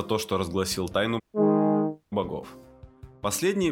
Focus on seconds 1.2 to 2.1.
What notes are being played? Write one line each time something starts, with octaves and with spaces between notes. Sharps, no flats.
D#3 G#3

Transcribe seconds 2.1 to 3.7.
богов. Последние